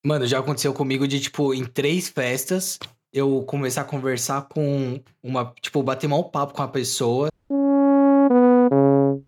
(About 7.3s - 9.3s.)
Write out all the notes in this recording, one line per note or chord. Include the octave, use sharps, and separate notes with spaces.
C#4
B3
C#3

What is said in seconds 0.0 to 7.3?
Mano, já aconteceu comigo de, tipo, em três festas, eu começar a conversar com uma. Tipo, bater mal papo com a pessoa.